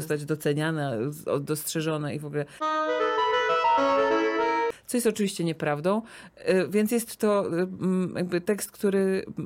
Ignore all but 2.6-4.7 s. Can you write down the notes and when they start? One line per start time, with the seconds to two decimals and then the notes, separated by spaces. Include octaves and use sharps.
2.61 D#4
2.88 B4
3.00 A4
3.18 B5
3.32 B4
3.49 E5
3.64 A#5
3.77 C#4
3.97 A4
4.10 E4
4.38 A#4